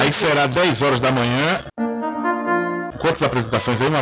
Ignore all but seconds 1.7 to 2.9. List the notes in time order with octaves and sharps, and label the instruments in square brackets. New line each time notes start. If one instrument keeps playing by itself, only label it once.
[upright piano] A#3 [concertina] D4
[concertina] D#4
[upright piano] D4
[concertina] F4
[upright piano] F3 [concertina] F4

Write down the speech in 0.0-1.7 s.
Aí será 10 horas da manhã.